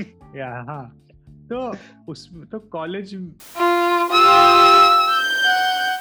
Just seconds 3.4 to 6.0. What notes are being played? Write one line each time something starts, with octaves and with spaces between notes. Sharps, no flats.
F4
F4 G4 D#6 E6
G6
F#5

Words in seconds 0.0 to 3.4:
या हाँ। तो उस तो कॉलेज